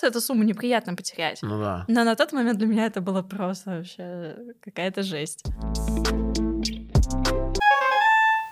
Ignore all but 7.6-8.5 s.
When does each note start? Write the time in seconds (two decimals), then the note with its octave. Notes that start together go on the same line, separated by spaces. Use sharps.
7.61 G#5
7.71 C#5
7.81 C5
7.91 G#5
8.01 A5